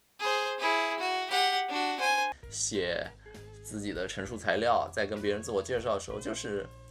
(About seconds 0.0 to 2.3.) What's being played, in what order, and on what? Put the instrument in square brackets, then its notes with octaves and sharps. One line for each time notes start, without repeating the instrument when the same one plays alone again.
[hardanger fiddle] G#4 C5
E4 G#4
F#4
G4 F#5
D4 F#4
C5 G#5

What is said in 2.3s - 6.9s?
写自己的陈述材料，在跟别人自我介绍的时候，就是